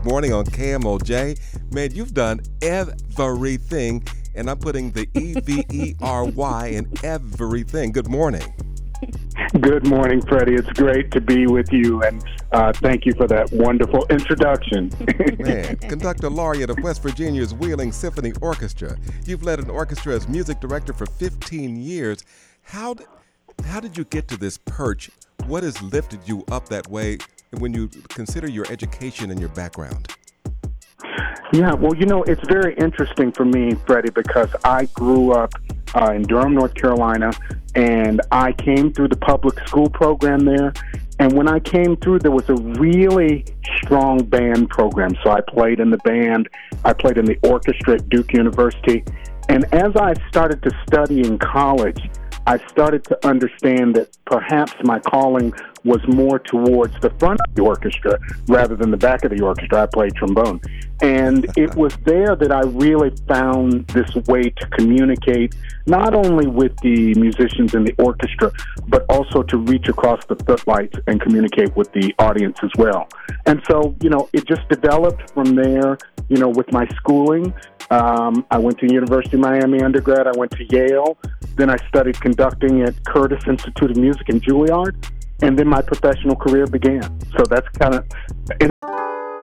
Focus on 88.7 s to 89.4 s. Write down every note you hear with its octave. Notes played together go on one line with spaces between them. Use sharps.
D4
G4
B4
G#4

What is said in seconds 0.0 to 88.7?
morning on KMOJ. Man, you've done everything, and I'm putting the E V E R Y in everything. Good morning. Good morning, Freddie. It's great to be with you, and uh, thank you for that wonderful introduction. Man, conductor laureate of West Virginia's Wheeling Symphony Orchestra. You've led an orchestra as music director for 15 years. How how did you get to this perch? What has lifted you up that way when you consider your education and your background? Yeah, well, you know, it's very interesting for me, Freddie, because I grew up uh, in Durham, North Carolina, and I came through the public school program there. And when I came through, there was a really strong band program. So I played in the band, I played in the orchestra at Duke University. And as I started to study in college, I started to understand that perhaps my calling was more towards the front of the orchestra rather than the back of the orchestra. I played trombone. And it was there that I really found this way to communicate not only with the musicians in the orchestra, but also to reach across the footlights and communicate with the audience as well. And so, you know, it just developed from there, you know, with my schooling. Um, I went to University of Miami undergrad. I went to Yale. Then I studied conducting at Curtis Institute of Music in Juilliard and then my professional career began. So that's kind of, in